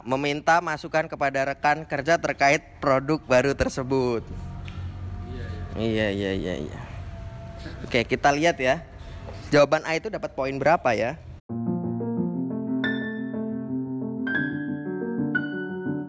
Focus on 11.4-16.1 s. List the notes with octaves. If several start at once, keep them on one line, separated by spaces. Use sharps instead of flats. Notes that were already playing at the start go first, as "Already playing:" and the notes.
A#2
F3
A#2
A#3
F3
C3
A3
C3
A3 A6
A3
C3
A3
C3
C3
C3
A3
C3
G6
D3 G#6
D3
D3
F#3
A#3
D3
D3 F#6
F#3
F#3
D3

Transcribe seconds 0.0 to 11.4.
Meminta masukan kepada rekan kerja terkait produk baru tersebut. Iya iya iya iya. Oke, kita lihat ya. Jawaban A itu dapat poin berapa ya?